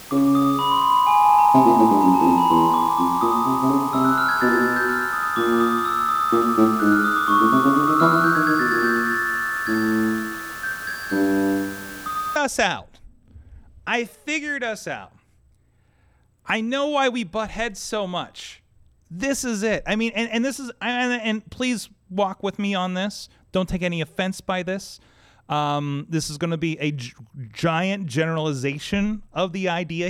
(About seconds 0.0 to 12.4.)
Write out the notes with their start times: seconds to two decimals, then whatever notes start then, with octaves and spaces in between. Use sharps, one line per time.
0.11 C#3 D6
0.35 D#6
0.59 B5
0.71 C6
0.82 B5
1.07 G#5
1.23 A5
1.39 A#5
1.54 C3
1.66 A#2
1.78 A2
1.90 G2
2.01 F#2 A#5
2.14 A5
2.20 E2
2.26 F2 A#5
2.38 B5
2.50 E2 C6
2.74 D6
2.98 F2 D6
3.21 A#2 D#6
3.45 C3
3.62 C3
3.70 C#3
3.93 C3 E6
4.05 F#6
4.18 F6
4.29 G#6
4.41 B2 A6
4.49 A#2
4.53 B2 G#6
4.76 G6
4.88 F6
5.13 D#6
5.36 A#2 D6
5.60 D#6
5.85 E6
6.09 D#6
6.32 A#2 D6
6.57 A2
6.80 G#2 F#6
6.92 F6
7.04 D#6
7.16 D6
7.27 G#2 C#6
7.40 A2
7.52 C3 D6
7.64 C#3
7.76 D3 D#6
7.87 D#3 E6
8.00 E3 F6
8.11 E3 F#6
8.23 E3 G6
8.35 D#3 G#6
8.47 D#3 G#6
8.59 B2 A6
8.71 A#2 G#6
8.84 G6
8.96 G#6
9.07 A6
9.67 A2 G#6
10.63 G6
10.87 G#6
11.10 G2 G6
12.06 D#6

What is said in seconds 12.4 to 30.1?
us out. I figured us out. I know why we butt heads so much. This is it. I mean, and, and this is, and, and please walk with me on this. Don't take any offense by this. Um, this is going to be a giant generalization of the idea